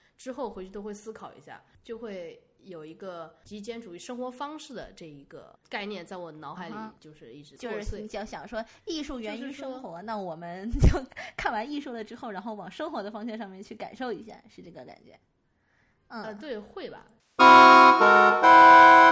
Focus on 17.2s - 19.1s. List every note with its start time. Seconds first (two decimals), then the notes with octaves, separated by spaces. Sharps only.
17.40 C4 E4 F#4 C#6 D#6 F6
18.00 G#3 F#4 A4 A#4
18.43 E4 C5 F#5 G5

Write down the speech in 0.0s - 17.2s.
之后回去都会思考一下，就会。有一个极简主义生活方式的这一个概念，在我脑海里就是一直就是你就想说艺术源于生活，那我们 就看完艺术了之后，然后往生活的方向上面去感受一下，是这个感觉。嗯，对，会吧？